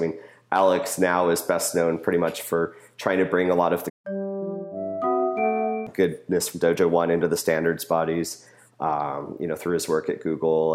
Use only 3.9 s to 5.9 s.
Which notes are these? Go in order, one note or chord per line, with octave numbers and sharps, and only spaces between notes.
G3 D5
F3
G2 E5
C4 F#4 F#5 D#6
A3 F#5 D7